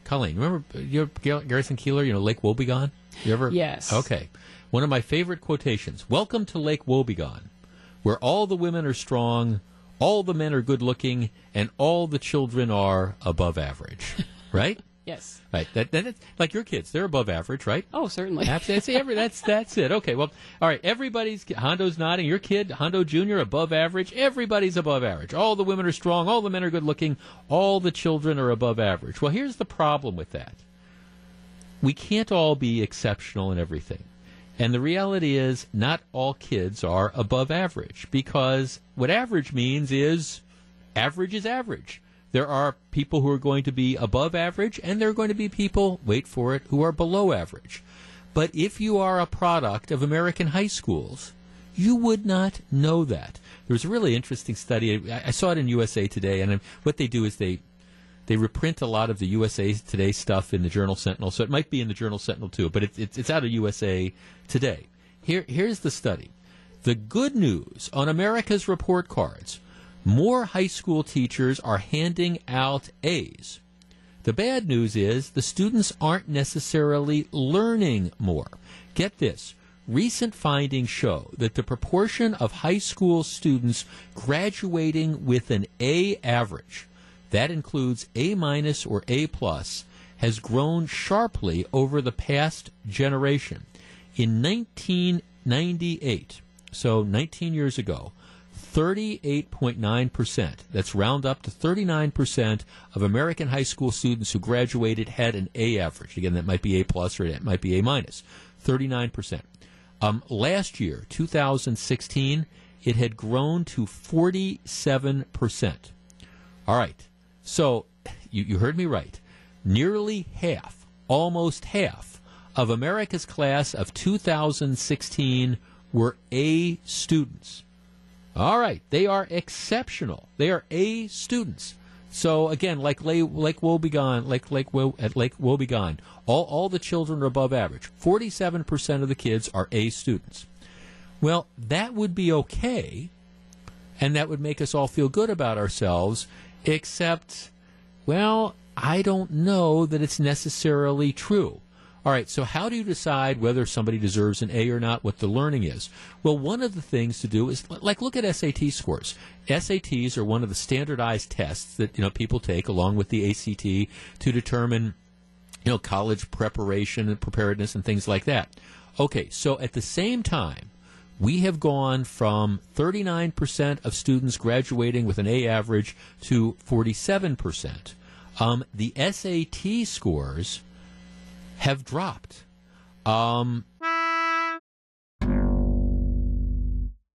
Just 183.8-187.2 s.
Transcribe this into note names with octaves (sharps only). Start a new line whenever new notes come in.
E4
G1 D#2